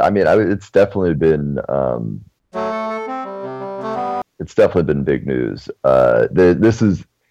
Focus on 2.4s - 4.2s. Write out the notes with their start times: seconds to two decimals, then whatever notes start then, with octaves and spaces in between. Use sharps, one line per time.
2.54 F#3 A3
2.72 A4
2.89 A4
3.07 C4
3.25 G3
3.43 C3
3.60 G3
3.78 C3
3.83 A3
3.95 G3 B3